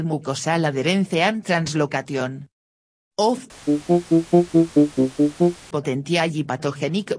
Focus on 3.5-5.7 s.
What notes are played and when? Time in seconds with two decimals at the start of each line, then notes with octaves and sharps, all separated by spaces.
3.68 D3
3.89 F3
4.11 E3
4.33 F3
4.54 E3
4.76 D3
4.98 C3
5.19 D3
5.41 F3